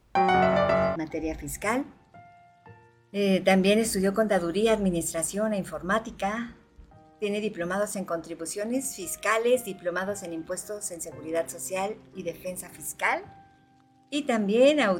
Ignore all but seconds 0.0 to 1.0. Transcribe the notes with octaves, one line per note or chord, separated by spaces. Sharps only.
F#3 G5
F#5
F#1
E5
F#1 D5
F#1 E5